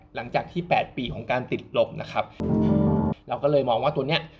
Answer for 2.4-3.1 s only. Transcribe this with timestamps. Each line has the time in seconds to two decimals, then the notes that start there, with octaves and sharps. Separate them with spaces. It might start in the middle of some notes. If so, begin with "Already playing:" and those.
Already playing: F1
2.49 D#3
2.69 G3
2.86 D#2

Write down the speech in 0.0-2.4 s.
หลังจากที่ 8 ปีของการติดลบนะครับ